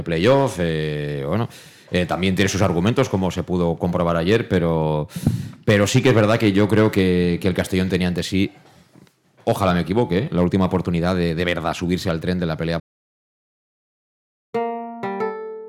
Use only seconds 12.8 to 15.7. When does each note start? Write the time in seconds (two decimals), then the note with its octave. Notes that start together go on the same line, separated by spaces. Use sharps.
14.54 A#3
15.03 G3
15.20 A4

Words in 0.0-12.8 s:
playoff. Eh, bueno, eh, también tiene sus argumentos, como se pudo comprobar ayer, pero, pero sí que es verdad que yo creo que, el Castellón tenía ante sí, ojalá me equivoque, la última oportunidad de, de verdad subirse al tren de la pelea